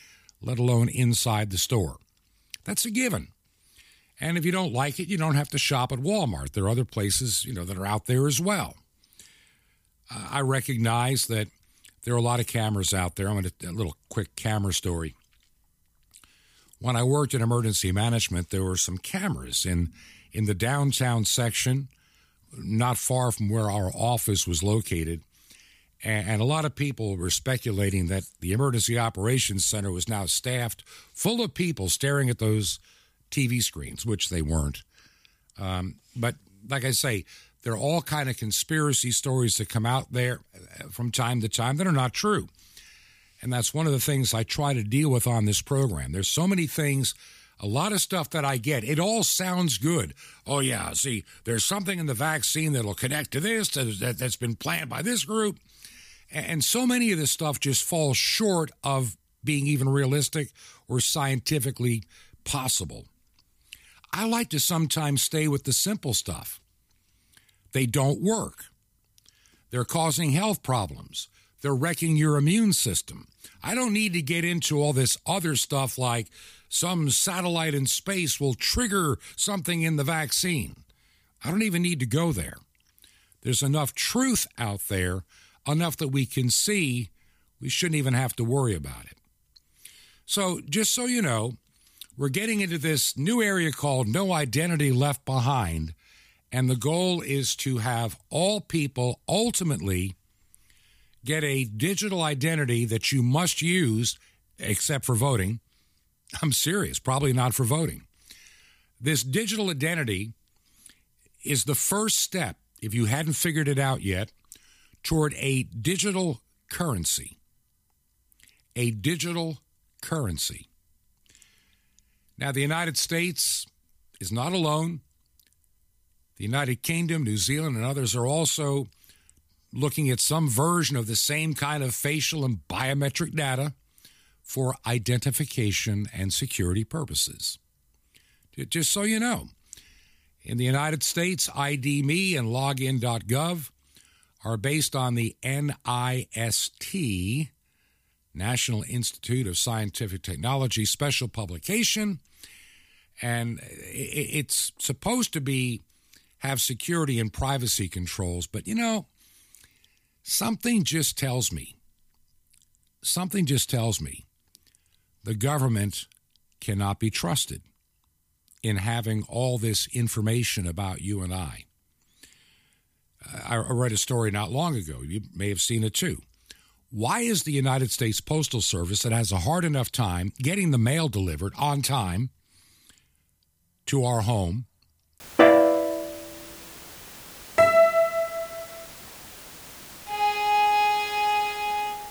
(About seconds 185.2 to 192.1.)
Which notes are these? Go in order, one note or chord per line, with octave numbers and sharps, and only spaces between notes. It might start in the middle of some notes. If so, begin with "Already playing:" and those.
E4 B4 D5 E5 F5
E5
G#4 G#5